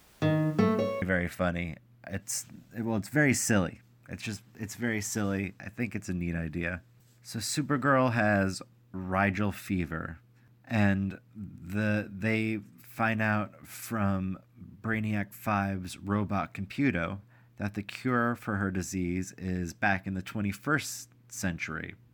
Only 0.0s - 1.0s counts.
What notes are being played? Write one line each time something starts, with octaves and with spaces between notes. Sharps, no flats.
D#3
A3
C#5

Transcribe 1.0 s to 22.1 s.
very funny. It's well, it's very silly. It's just it's very silly. I think it's a neat idea. So Supergirl has Rigel fever, and the they find out from Brainiac 5's robot Computo that the cure for her disease is back in the 21st century,